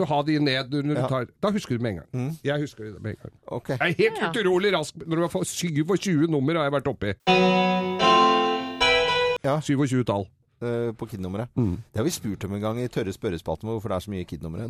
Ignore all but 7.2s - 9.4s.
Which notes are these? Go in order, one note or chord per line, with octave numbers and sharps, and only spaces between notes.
F#3 B3 D#6
A3 C4 F4
B4 E5 G5 G#5 B5
B4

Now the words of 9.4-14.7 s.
Ja. 27 tall. Eh, på KID-nummeret. Mm. Det har vi spurt om en gang i tørre spørrespalten hvorfor det er så mye KID-numre.